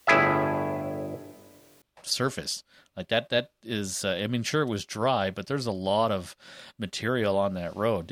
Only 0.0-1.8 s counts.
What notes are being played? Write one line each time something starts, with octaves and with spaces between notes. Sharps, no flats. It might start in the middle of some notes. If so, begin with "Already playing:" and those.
G1 A2 E4 G#4 E5